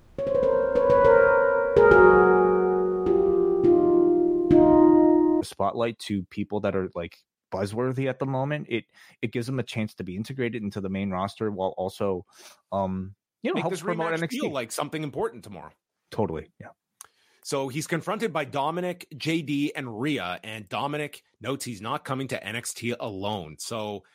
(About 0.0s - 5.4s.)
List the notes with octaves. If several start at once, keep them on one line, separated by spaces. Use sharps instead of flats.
C#5
C5
B4
A#4 C5
B4 C#5
B4 C#5
A#4 C5
G#4 A#4
F#4 G#4
F4 G4
D#4 F4
D#4 F4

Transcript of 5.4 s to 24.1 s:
of spotlight to people that are like buzzworthy at the moment. It it gives them a chance to be integrated into the main roster while also, um, you know, Make helps promote NXT. Feel like something important tomorrow. Totally, yeah. So he's confronted by Dominik, JD, and Rhea, and Dominik notes he's not coming to NXT alone. So